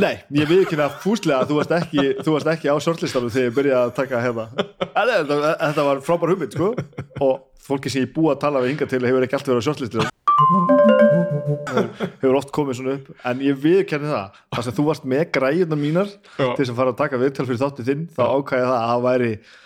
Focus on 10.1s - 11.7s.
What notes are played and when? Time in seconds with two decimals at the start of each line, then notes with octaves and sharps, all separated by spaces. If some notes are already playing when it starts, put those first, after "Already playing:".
10.28 D6
10.38 D3 C6
10.49 F3
10.54 G3
10.59 F3
10.68 C4 D5
10.78 D5
10.84 A3
10.89 C5
10.99 A3 D5
11.10 D3
11.14 F3
11.30 D3
11.46 D3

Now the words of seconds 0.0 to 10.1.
Nei, ég við ekki að fúslega að þú varst ekki, þú varst ekki á shortlistanum þegar ég byrjaði að taka hérna. En þetta, þetta var frábær hugmynd sko. Og fólki sem ég búið að tala við hinga til hefur ekki alltaf verið á shortlistunum